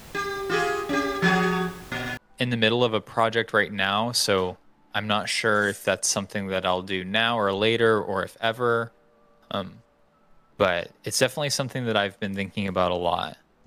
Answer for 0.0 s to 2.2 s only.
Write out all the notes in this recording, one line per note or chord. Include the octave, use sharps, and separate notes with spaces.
G4
F4 G4 G#4
C#4 G4
F3 F#4 G#4
A#2